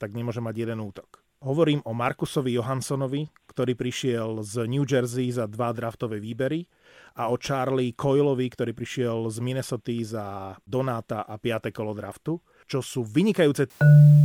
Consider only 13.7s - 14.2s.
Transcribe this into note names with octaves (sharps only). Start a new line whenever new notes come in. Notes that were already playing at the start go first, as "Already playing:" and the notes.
D3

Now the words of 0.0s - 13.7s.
tak nemôže mať jeden útok. Hovorím o Markusovi Johanssonovi, ktorý prišiel z New Jersey za dva draftové výbery a o Charlie Coyleovi, ktorý prišiel z Minnesota za Donáta a 5. kolo draftu, čo sú vynikajúce